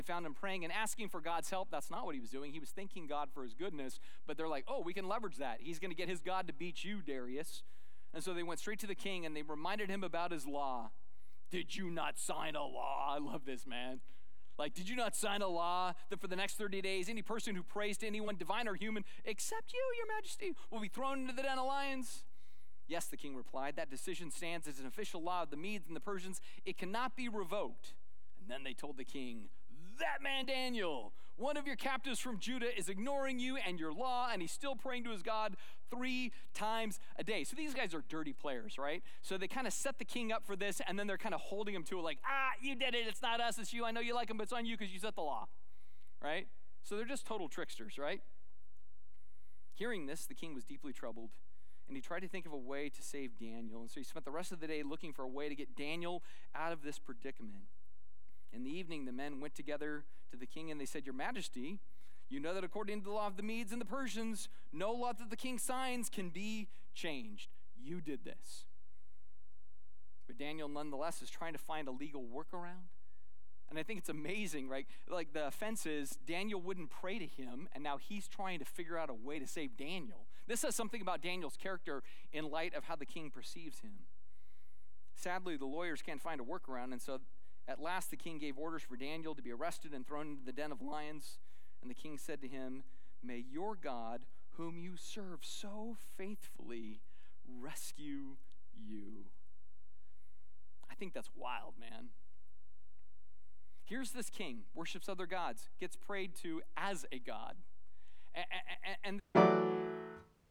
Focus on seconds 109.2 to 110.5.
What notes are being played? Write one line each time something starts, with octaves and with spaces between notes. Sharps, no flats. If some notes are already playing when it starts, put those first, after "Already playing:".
E3 F#3 A3 F#4 D5